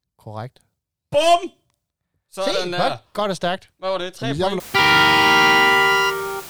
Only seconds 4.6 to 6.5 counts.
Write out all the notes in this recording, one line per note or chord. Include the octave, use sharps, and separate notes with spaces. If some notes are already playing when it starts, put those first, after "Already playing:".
G4 A#4 B5 F6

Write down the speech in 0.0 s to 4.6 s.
Korrekt. Bum! Sådan Se, der. godt, godt og stærkt. Hvad var det? Tre Jeg vil point?